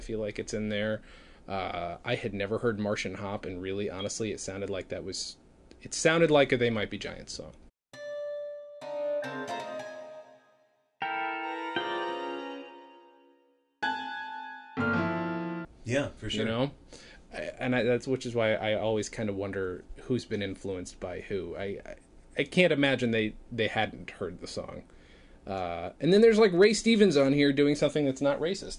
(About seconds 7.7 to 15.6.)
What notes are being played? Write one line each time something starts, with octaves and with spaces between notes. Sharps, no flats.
D5
D3 D4 D#4
C#3 C4 A#4 A5
A3 F4 C5 A#5
D#4
G#5
E4 A4 A#4 G5
B4 A#5
F4 G#4 C5 D5 G5
C#4
G#5 A5 F#6 G#6
G1 A#2 F6
F3 E4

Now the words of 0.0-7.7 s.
I feel like it's in there. Uh, I had never heard Martian Hop, and really, honestly, it sounded like that was. It sounded like a They Might Be Giants song.